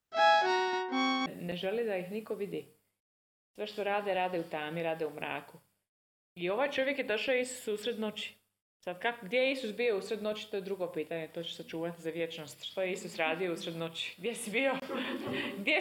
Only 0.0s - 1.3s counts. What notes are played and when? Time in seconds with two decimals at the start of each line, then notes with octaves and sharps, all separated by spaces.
0.13 E5 G#5
0.44 F#4 A#5
0.90 C4 C#6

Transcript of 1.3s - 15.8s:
ne želi da ih niko vidi. Sve što rade, rade u tami, rade u mraku. I ovaj čovjek je došao Isus usred noći. Sad, kako, gdje je Isus bio usred noći, to je drugo pitanje, to ću sačuvati za vječnost. Što je Isus radio usred noći? Gdje si bio? Gdje